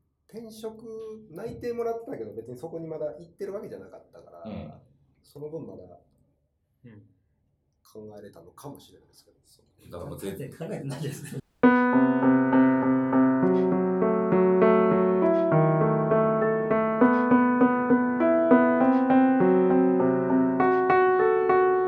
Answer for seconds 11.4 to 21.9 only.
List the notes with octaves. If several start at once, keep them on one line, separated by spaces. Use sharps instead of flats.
B3
C3
C3
C3
C3
C3
F#3
F#3
A3
F#3
A3
F#3
E4
D#3
A3
A3
A4
A3
B3
B3
B3
B3
E4
B3
C4
C4
F#3
C4
C3
C3
F#4
F#4
A4
F#4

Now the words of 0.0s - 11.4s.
転職内定もらってたけど、別にそこにまだ行ってるわけじゃなかったから、うんその分まだうん考えれたのかもしれないですけど。だからもう全ぜ然考えてないですよ。